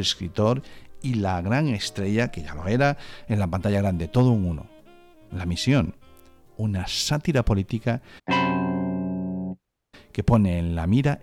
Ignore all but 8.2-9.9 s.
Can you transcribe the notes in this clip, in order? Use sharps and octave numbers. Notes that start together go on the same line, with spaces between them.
F#2 C3 C5 B5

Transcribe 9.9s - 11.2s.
que pone en la mira